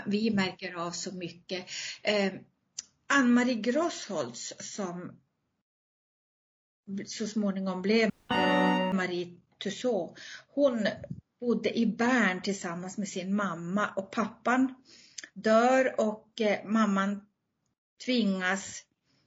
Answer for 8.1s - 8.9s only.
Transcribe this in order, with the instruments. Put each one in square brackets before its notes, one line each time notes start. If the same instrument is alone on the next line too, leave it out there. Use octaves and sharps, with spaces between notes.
[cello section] F#3 [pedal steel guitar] B3 D4 [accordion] A#5